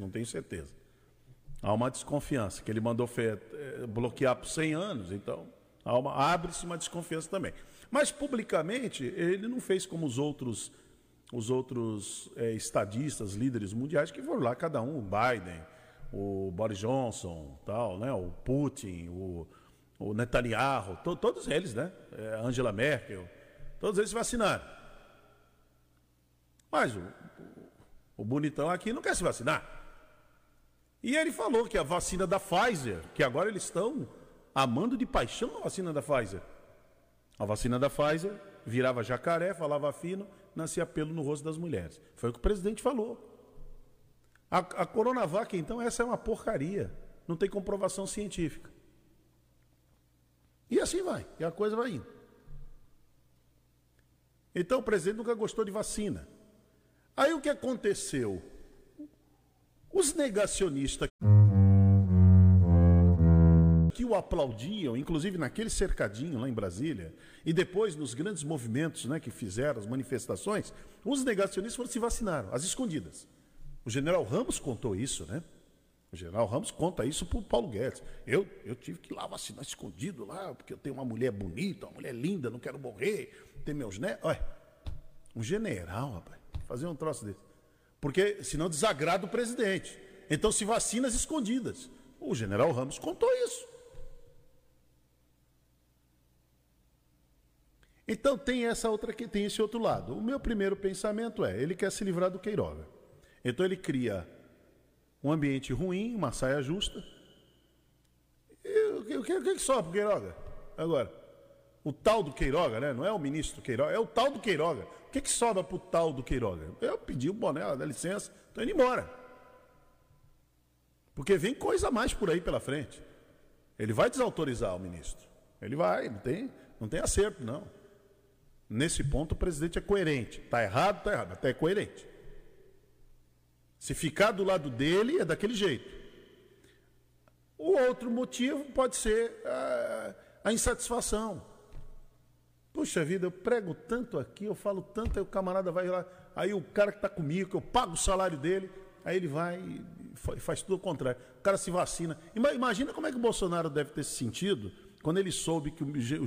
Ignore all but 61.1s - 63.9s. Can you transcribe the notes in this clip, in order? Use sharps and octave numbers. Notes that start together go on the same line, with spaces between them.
G#2
G2
F#2
F2
E2